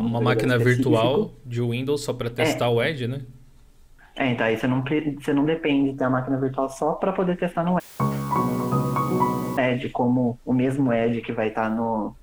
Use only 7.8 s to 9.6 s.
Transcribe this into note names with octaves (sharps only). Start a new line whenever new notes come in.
C#2 C#6
B5
B2 F#3 C#6
C#6
C#2 D#6
C#6
B2 F#3
B5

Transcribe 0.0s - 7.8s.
uma máquina virtual de Windows só para testar é. o Edge, né? É, então aí você não, você não depende de ter a máquina virtual só para poder testar no